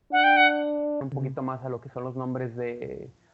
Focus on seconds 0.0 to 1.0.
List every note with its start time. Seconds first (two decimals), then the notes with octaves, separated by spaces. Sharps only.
0.12 D4 F#5
0.24 G5
0.37 F#5